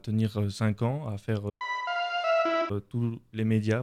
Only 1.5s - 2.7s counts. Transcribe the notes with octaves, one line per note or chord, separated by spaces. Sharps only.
B5
F5
E5
E4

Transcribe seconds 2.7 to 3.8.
euh, tous les médias